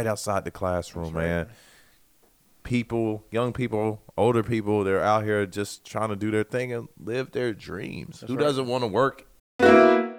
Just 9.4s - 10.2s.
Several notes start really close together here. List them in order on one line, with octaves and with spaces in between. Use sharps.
B3 F#4 E4 A#3